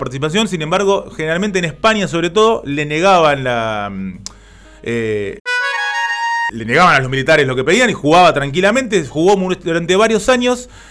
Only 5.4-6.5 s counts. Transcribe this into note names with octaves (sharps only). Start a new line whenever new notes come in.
B4
C#5
A#5
G#5
A#5
A#5